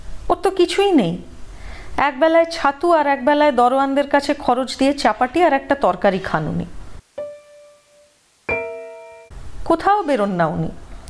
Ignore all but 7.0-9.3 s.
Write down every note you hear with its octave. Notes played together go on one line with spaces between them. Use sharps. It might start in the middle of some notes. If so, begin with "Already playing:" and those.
D5
A#4 E5 D7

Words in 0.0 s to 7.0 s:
ওর তো কিছুই নেই। একবেলায় ছাতু আর একবেলায় দরোয়ানদের কাছে খরচ দিয়ে চাপাটি আর একটা তরকারি খান উনি।